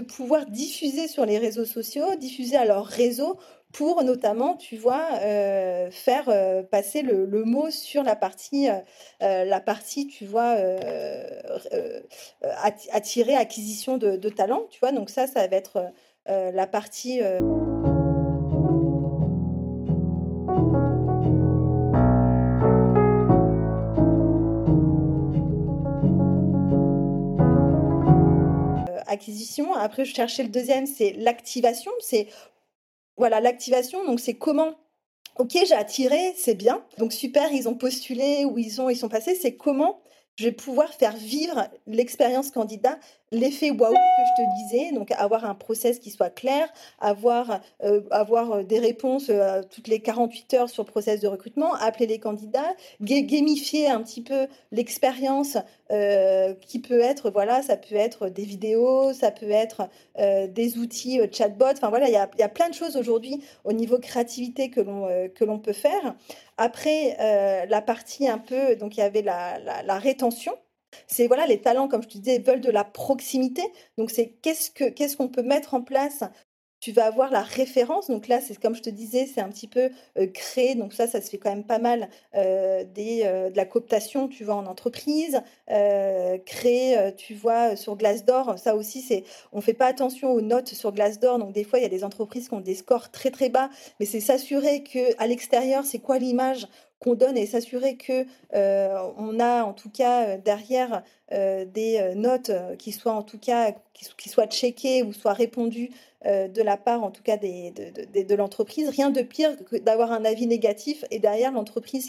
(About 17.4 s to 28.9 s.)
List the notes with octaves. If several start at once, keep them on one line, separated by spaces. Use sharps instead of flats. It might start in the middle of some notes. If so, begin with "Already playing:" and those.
Already playing: A1 A2 E3
D#4
C#4
D#2 C#3 E3 C#4
D#2 C#3 E3 D#4
F#4
E4
C#4
C#4
E2 B2 F#3
E2 B2 F#3
F#4
E1 E2 D#3 E4
B3
C#4
F#4
F#4
E1 E2 D#3
B1 B2 F#3
B1 B2 F#3 A4
G#4
A1 A2 E3 F#4
A1 A2 E3 D#4
D#4
E4
F#1 E2 D#3 D#4
F#1 E2 D#3 C#4
G#4
C#4
C#4
F#1 F#2 C#3 E3 D#4
C#4
D#4
C#4
F#1 F#2 C#3 E3
F#1 E2 C#3 E3 B3
C#4
D#4
E4
E4
F#1 E2 C#3 E3 F#4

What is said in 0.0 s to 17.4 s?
pouvoir diffuser sur les réseaux sociaux, diffuser à leur réseau pour notamment, tu vois, euh, faire euh, passer le, mot sur la partie, euh, la partie, tu vois, attirer acquisition de, de talents, tu vois. Donc ça, ça va être la partie